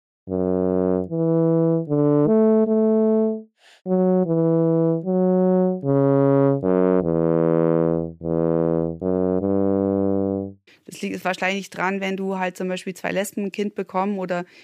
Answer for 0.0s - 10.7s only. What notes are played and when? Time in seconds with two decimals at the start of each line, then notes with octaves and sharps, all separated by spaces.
0.29 F#2
1.08 E3
1.88 D3
2.27 A3
2.67 A3
3.86 F#3
4.26 E3
5.06 F#3
5.84 C#3
6.64 F#2
7.03 E2
8.23 E2
9.02 F#2
9.41 G2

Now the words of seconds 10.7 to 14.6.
Das liegt wahrscheinlich dran, wenn du halt zum Beispiel zwei Lesben ein Kind bekommen oder